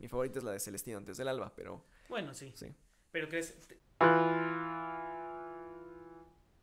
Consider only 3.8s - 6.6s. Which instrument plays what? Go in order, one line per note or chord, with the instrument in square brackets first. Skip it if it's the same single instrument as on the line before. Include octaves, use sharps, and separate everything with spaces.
[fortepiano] E3 F4 F#6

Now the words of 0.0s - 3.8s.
Mi favorita es la de Celestino antes del alba, pero... Bueno, sí. Sí. Pero crees,